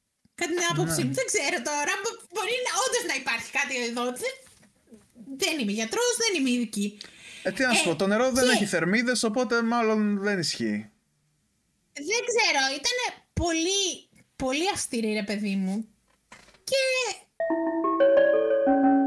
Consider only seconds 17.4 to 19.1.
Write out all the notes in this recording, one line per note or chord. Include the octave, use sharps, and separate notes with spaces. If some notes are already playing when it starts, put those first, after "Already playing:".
Already playing: E5
E4
E4
G4
C#5
C#5 D5
A4
C#5
C#4
C#4